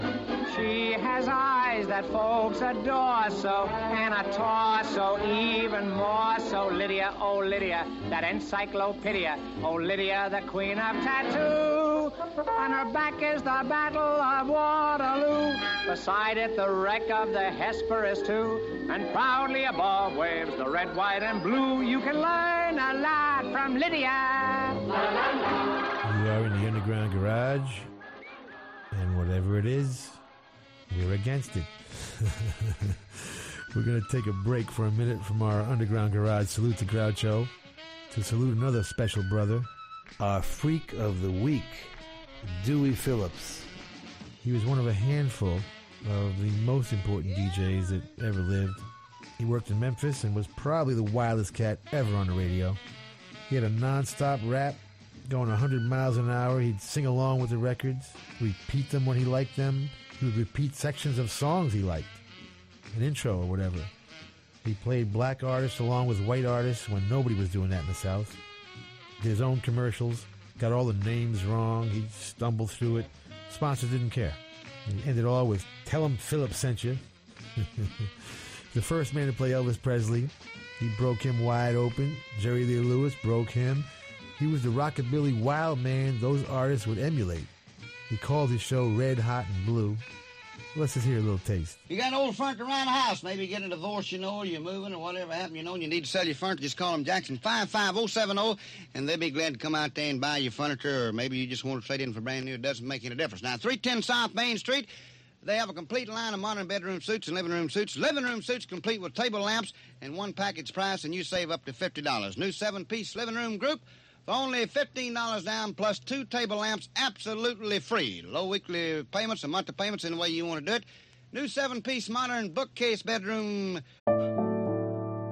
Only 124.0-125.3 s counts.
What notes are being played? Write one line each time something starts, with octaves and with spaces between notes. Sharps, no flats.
A2 D5
F#3 A3
A2